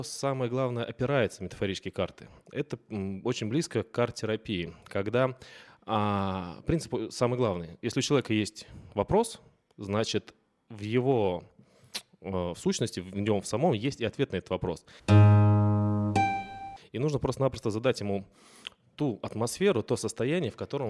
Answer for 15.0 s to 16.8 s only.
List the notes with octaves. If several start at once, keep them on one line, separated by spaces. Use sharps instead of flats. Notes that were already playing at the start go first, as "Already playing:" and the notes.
G#2
G5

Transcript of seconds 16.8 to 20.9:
И нужно просто-напросто задать ему ту атмосферу, то состояние, в котором